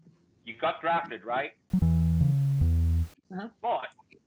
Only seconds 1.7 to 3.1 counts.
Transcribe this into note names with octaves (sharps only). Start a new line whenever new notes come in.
F#3
E2 E3
C#3
E2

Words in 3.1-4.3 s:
Uh-huh. But